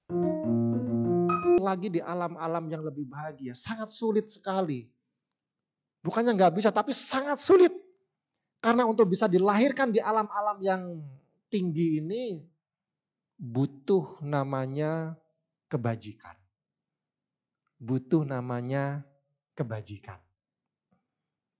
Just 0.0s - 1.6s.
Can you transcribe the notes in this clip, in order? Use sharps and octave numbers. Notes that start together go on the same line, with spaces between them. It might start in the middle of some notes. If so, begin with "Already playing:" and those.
F3
D#4
A#2
B3
A#2
F3
D#6
F4